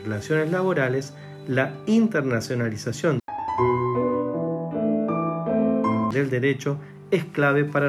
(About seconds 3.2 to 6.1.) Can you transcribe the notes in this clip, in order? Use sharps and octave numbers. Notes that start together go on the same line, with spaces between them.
G#5
A5
B5
B2 C6
B3 D4
E3
A3 D4
E3 D6
A3 C4
A2 C6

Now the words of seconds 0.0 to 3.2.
relaciones laborales, la internacionalización